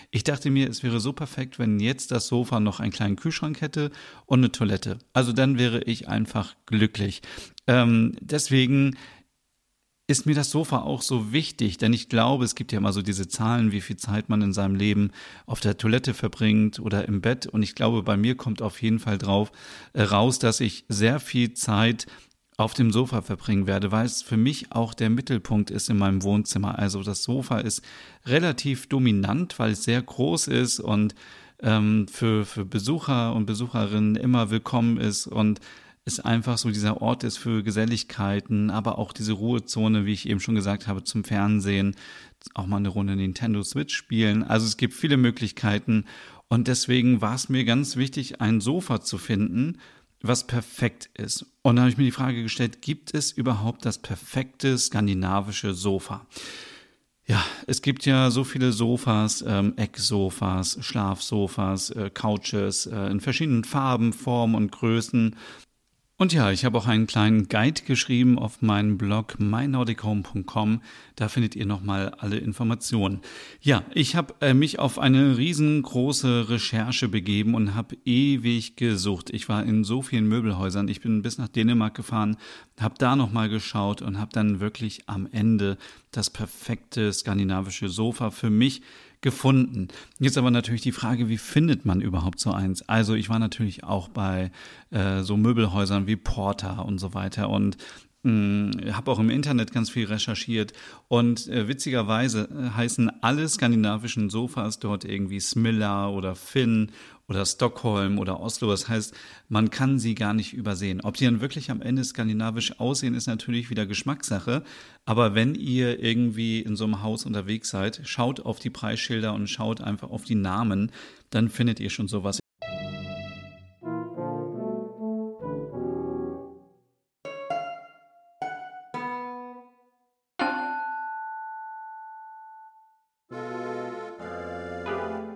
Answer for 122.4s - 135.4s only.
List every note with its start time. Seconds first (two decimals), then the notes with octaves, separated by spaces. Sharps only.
122.62 G1 F#2 E5
123.83 A#2 E3 E4 F4
124.15 A#2 D3 D#3 F3
124.53 B2 G3 A3
124.98 A3
125.40 A1 D3 E3 B4
125.72 E2 B2 F#3 C#4 G4
127.25 C#5
127.50 F5
128.42 F#5
128.94 B3
130.39 C4 D4 F4 A5 F#6
133.31 B2 G#3 F4 A4
134.19 F2 B2 G#3 D5 F5
134.86 A3 G4 G#4 B4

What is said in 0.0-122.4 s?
Ich dachte mir, es wäre so perfekt, wenn jetzt das Sofa noch einen kleinen Kühlschrank hätte und eine Toilette. Also dann wäre ich einfach glücklich. Ähm, deswegen ist mir das Sofa auch so wichtig, denn ich glaube, es gibt ja immer so diese Zahlen, wie viel Zeit man in seinem Leben auf der Toilette verbringt oder im Bett. Und ich glaube, bei mir kommt auf jeden Fall drauf äh, raus, dass ich sehr viel Zeit auf dem Sofa verbringen werde, weil es für mich auch der Mittelpunkt ist in meinem Wohnzimmer. Also das Sofa ist relativ dominant, weil es sehr groß ist und ähm, für, für Besucher und Besucherinnen immer willkommen ist und es einfach so dieser Ort ist für Geselligkeiten, aber auch diese Ruhezone, wie ich eben schon gesagt habe, zum Fernsehen, auch mal eine Runde Nintendo Switch spielen. Also es gibt viele Möglichkeiten und deswegen war es mir ganz wichtig, ein Sofa zu finden, was perfekt ist. Und da habe ich mir die Frage gestellt, gibt es überhaupt das perfekte skandinavische Sofa? Ja, es gibt ja so viele Sofas, ähm, Ecksofas, Schlafsofas, äh, Couches äh, in verschiedenen Farben, Formen und Größen. Und ja, ich habe auch einen kleinen Guide geschrieben auf meinem Blog mynordichome.com. Da findet ihr nochmal alle Informationen. Ja, ich habe äh, mich auf eine riesengroße Recherche begeben und habe ewig gesucht. Ich war in so vielen Möbelhäusern. Ich bin bis nach Dänemark gefahren, habe da nochmal geschaut und habe dann wirklich am Ende das perfekte skandinavische Sofa für mich gefunden. Jetzt aber natürlich die Frage, wie findet man überhaupt so eins? Also ich war natürlich auch bei äh, so Möbelhäusern wie Porter und so weiter und hm, habe auch im Internet ganz viel recherchiert und äh, witzigerweise äh, heißen alle skandinavischen Sofas dort irgendwie Smilla oder Finn oder Stockholm oder Oslo. Das heißt, man kann sie gar nicht übersehen. Ob sie dann wirklich am Ende skandinavisch aussehen, ist natürlich wieder Geschmackssache. Aber wenn ihr irgendwie in so einem Haus unterwegs seid, schaut auf die Preisschilder und schaut einfach auf die Namen, dann findet ihr schon sowas.